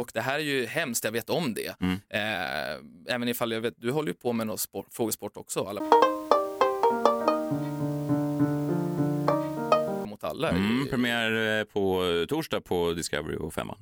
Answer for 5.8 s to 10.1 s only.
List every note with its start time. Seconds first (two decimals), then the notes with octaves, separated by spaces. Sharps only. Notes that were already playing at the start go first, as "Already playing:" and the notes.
Already playing: D#4
5.92 A#4
6.01 D#4 C5
6.31 G4 D5
6.61 G4 C5
6.83 A#4
6.90 A#3
7.05 D5
7.21 D#4
7.28 D#5
7.50 D3
7.80 D3
8.09 D3
8.40 D3
8.69 F3
8.98 D3
9.27 D#4 D5
9.57 A#3
9.72 D#5
9.87 G3